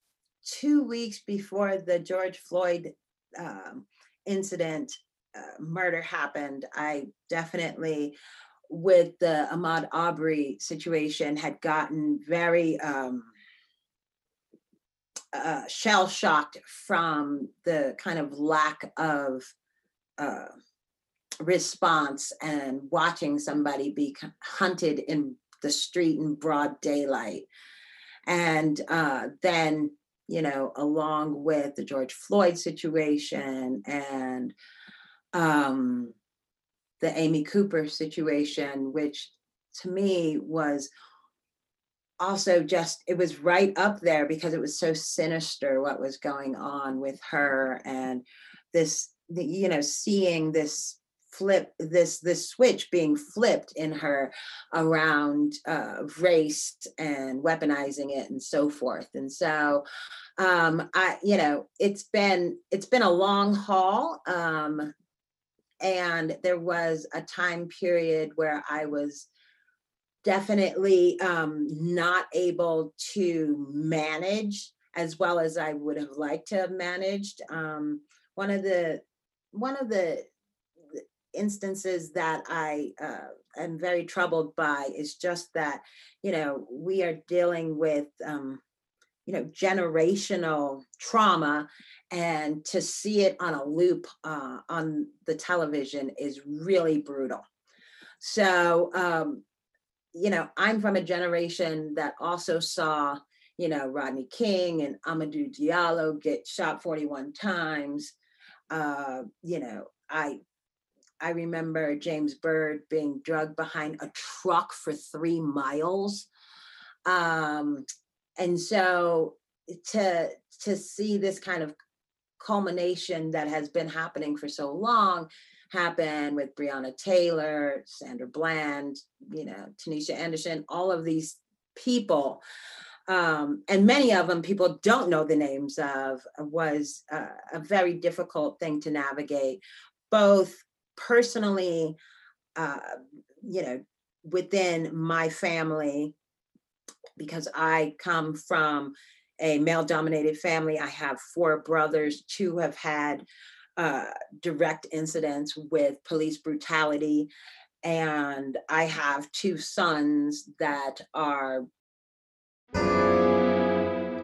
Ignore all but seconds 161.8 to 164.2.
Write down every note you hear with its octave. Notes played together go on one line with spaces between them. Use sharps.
F#2 F3 B3 D4 E4 G#4 B4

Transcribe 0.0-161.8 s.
two weeks before the George Floyd um, incident, uh, murder happened, I definitely, with the Ahmaud Arbery situation, had gotten very um, uh, shell shocked from the kind of lack of uh, response and watching somebody be hunted in the street in broad daylight. And uh, then, you know, along with the George Floyd situation and um, the Amy Cooper situation, which to me was also just it was right up there because it was so sinister what was going on with her and this the, you know seeing this flip this this switch being flipped in her around uh, race and weaponizing it and so forth. And so um i you know it's been it's been a long haul um and there was a time period where i was definitely um not able to manage as well as i would have liked to have managed. Um one of the one of the instances that I uh, am very troubled by is just that, you know, we are dealing with, um, you know, generational trauma, and to see it on a loop uh, on the television is really brutal. So, um, you know, I'm from a generation that also saw, you know, Rodney King and Amadou Diallo get shot 41 times. Uh, you know, I I remember James Byrd being drugged behind a truck for three miles. Um, and so to to see this kind of culmination that has been happening for so long happen with Breonna Taylor, Sandra Bland, you know, Tanisha Anderson, all of these people, um, and many of them people don't know the names of, was uh, a very difficult thing to navigate, both personally, uh, you know, within my family, because I come from a male dominated family, I have four brothers, two have had uh, direct incidents with police brutality. And I have two sons that are